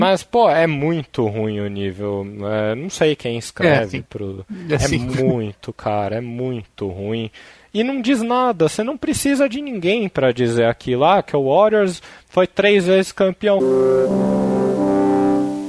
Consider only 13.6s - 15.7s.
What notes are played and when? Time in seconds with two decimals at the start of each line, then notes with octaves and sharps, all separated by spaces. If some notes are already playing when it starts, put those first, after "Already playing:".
Already playing: C3 F#3 C4 G4
14.06 D2 C3 G3
14.76 C3 G3 D4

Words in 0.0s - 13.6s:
Mas, pô, é muito ruim o nível. é, não sei quem É, escreve. sim. pro... É, É sim. muito, cara, é muito ruim. E não diz nada, você não precisa de ninguém pra dizer aquilo lá, que o Warriors foi três vezes campeão.